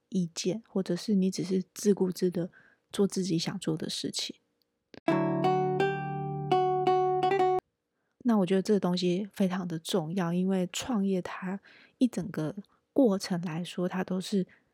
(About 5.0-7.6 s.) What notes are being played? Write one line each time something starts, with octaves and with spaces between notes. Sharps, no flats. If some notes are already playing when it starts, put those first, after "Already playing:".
D2 D3 F#3 E4
F#4
G4
F#4
F#4
F#4
G4
F#4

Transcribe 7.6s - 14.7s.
那我觉得这个东西非常的重要，因为创业它一整个过程来说，它都是。